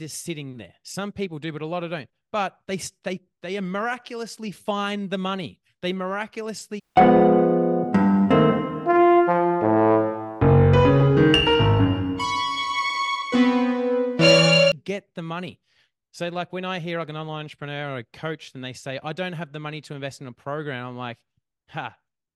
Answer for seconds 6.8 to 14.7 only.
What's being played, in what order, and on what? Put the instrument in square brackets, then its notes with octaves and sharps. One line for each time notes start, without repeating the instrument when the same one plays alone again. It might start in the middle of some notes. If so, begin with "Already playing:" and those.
[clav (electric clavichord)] F3 G#3 B3 [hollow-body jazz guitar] F#5
[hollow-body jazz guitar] G2
[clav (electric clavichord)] D#3 A3 A#3 [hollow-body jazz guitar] C4
[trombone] F4
F3
A2
[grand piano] F#1
B4
C#3
G#4
D#3
F7
A#4
G#1
F#2
[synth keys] B5 [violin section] C#6
[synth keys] B3 C4 B4
[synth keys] E3 [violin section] C#5 D5 F6